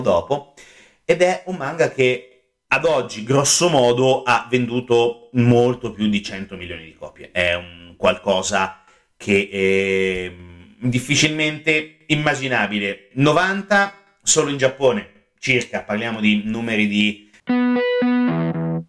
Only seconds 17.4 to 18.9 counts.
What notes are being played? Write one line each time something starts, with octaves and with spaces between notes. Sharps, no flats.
B3
B4
B3
E2
E2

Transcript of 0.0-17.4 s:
dopo. Ed è un manga che ad oggi, grosso modo, ha venduto molto più di 100 milioni di copie. È un qualcosa che è difficilmente immaginabile. 90 solo in Giappone, circa, parliamo di numeri di